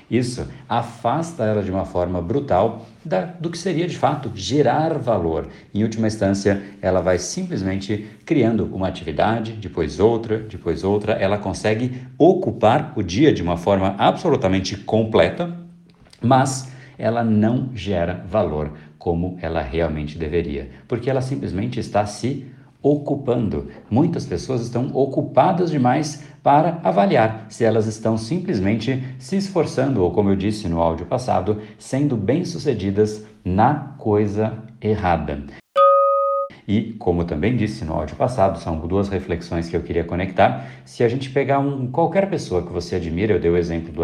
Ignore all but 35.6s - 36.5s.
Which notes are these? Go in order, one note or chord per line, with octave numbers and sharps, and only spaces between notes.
C#5 D#6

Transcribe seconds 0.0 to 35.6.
Isso afasta ela de uma forma brutal da, do que seria de fato gerar valor. Em última instância, ela vai simplesmente criando uma atividade, depois outra, depois outra. Ela consegue ocupar o dia de uma forma absolutamente completa, mas ela não gera valor como ela realmente deveria, porque ela simplesmente está se ocupando. Muitas pessoas estão ocupadas demais para avaliar se elas estão simplesmente se esforçando, ou como eu disse no áudio passado, sendo bem-sucedidas na coisa errada.